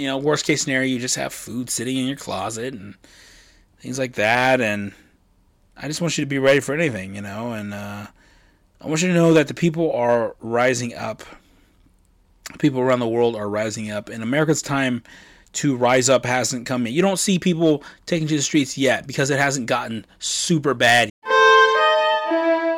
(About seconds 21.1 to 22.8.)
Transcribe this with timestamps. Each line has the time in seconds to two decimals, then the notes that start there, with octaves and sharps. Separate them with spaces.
21.26 A4 C5
21.77 D#5 A5
22.27 E4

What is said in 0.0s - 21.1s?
You know, worst case scenario, you just have food sitting in your closet and things like that. And I just want you to be ready for anything. You know, and uh, I want you to know that the people are rising up. People around the world are rising up. In America's time to rise up hasn't come in. You don't see people taking to the streets yet because it hasn't gotten super bad